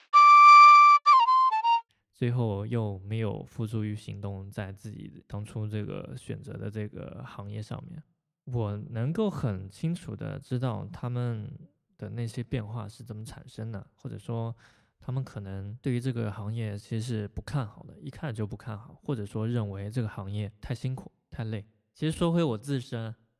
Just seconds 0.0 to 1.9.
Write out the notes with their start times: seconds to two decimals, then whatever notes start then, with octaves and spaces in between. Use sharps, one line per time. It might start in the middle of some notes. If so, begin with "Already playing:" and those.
0.14 D6
1.06 D6
1.13 C6
1.20 A#5
1.27 C6
1.51 A5
1.63 A#5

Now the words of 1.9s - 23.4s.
最后又没有付诸于行动，在自己当初这个选择的这个行业上面。我能够很清楚的知道他们的那些变化是怎么产生的，或者说他们可能对于这个行业其实是不看好的，一看就不看好，或者说认为这个行业太辛苦、太累。其实说回我自身，